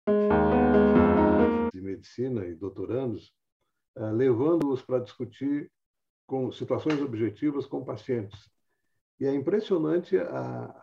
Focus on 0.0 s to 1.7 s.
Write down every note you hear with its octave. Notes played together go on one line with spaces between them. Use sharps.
G#3
D#2
B3
G#3
F2
D#4
A#3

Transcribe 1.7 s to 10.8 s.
de medicina e doutorandos, ah, levando-os para discutir com situações objetivas com pacientes. E é impressionante a,